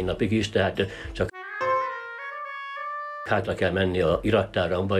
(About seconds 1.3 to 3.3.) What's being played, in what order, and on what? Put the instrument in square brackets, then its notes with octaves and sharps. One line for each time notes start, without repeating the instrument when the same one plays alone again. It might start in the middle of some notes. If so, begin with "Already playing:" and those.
[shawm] F#4
G4
G#4
[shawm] A4 [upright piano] C5
[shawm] B4
A#4
C#5
D5
C#5
D5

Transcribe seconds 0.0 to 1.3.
napig is, tehát csak